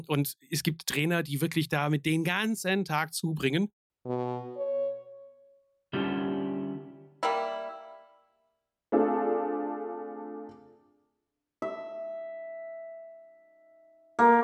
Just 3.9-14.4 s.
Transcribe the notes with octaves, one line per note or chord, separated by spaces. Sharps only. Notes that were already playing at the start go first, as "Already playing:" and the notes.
B2
C#5
D3 G3 C#4 E4 F4 G4
G3 A#3 E4
A3 C4 D4 F4 G#4 A4
E5
A#3